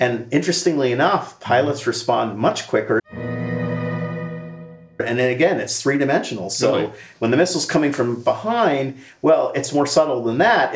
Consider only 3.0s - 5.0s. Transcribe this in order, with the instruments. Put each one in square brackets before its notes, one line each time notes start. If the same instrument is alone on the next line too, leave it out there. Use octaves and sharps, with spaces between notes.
[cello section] E2 A#2 F3 B4 D#5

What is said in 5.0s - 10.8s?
And then again, it's three dimensional. So Really? when the missile's coming from behind, well, it's more subtle than that.